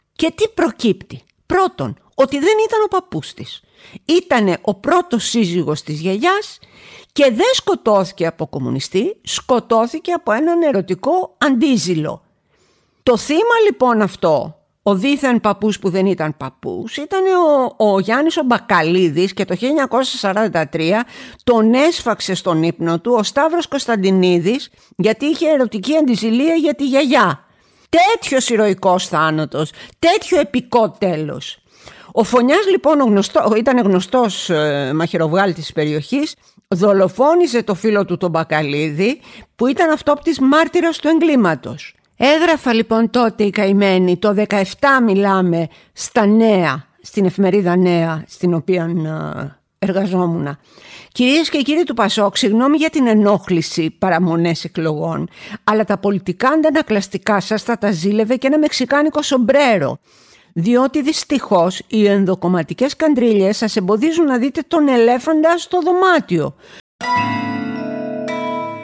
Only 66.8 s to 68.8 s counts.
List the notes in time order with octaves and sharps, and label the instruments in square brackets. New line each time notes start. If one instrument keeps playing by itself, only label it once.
[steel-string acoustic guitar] B3 [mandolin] F5 B5
[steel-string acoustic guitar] A2 D3 B3 [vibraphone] A3 C#4 D4
[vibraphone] D#5 E5
[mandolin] E4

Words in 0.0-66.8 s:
Και τι προκύπτει; Πρώτον, ότι δεν ήταν ο παππούς της. Ήτανε ο πρώτος σύζυγος της γιαγιάς και δεν σκοτώθηκε από κομμουνιστή, σκοτώθηκε από έναν ερωτικό αντίζηλο. Το θύμα λοιπόν αυτό, ο δίθεν παππούς που δεν ήταν παππούς, ήταν ο, ο Γιάννης ο Μπακαλίδης και το 1943 τον έσφαξε στον ύπνο του ο Σταύρος Κωνσταντινίδης γιατί είχε ερωτική αντιζηλία για τη γιαγιά. Τέτοιος ηρωικός θάνατος, τέτοιο επικό τέλος. Ο Φωνιάς λοιπόν ο γνωστό, ήταν γνωστός ε, μαχαιροβγάλτης της περιοχής δολοφόνησε το φίλο του τον Μπακαλίδη που ήταν αυτόπτης μάρτυρας του εγκλήματος. Έγραφα λοιπόν τότε η καημένη, το 17 μιλάμε στα νέα, στην εφημερίδα νέα στην οποία ε, εργαζόμουν. Κυρίες και κύριοι του Πασόκ, συγγνώμη για την ενόχληση παραμονές εκλογών, αλλά τα πολιτικά αντανακλαστικά σας θα τα ζήλευε και ένα μεξικάνικο σομπρέρο διότι δυστυχώς οι ενδοκομματικές καντρίλιες σας εμποδίζουν να δείτε τον ελέφαντα στο δωμάτιο.